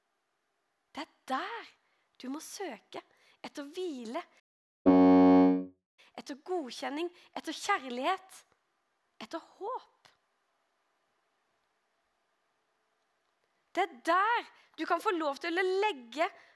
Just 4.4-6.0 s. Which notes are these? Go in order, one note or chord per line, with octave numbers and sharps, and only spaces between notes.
F#2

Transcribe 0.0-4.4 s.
Det er der du må søke etter hvile,